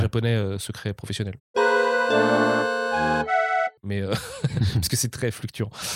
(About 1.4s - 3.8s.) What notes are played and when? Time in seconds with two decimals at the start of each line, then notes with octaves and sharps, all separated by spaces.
1.56 A#3 G#4 B4 C5 A#5 F#6
2.10 A#2 A3 D4 A4
2.92 D#2 G#5
3.27 E5 F#5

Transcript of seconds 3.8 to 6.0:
Mais, euh, parce que c'est très fluctuant.